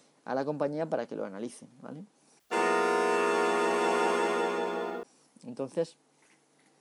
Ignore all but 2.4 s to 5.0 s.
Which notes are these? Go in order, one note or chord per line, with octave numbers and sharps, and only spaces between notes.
F#3 G#3 A#3 B3 E4 F4